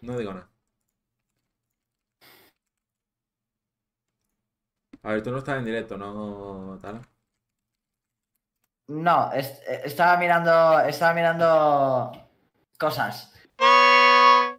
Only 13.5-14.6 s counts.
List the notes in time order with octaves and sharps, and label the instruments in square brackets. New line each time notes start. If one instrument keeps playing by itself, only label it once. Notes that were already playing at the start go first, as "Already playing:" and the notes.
[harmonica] B3 C#5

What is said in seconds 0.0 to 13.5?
No digo nada. A ver, tú no estás en directo, ¿no, Tala? No, es- eh, estaba mirando. Estaba mirando. Cosas.